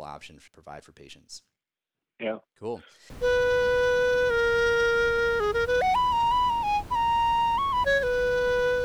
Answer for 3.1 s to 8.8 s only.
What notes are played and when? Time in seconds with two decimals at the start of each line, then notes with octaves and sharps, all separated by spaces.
3.21 B4
4.30 A#4
5.40 G#4
5.54 A#4
5.67 B4
5.81 F#5
5.95 B5
6.12 A#5
6.31 B5
6.50 A#5
6.63 G#5
6.91 B5
6.95 A#5
7.58 C#6
7.73 B5
7.86 C#5
8.00 C#5
8.03 B4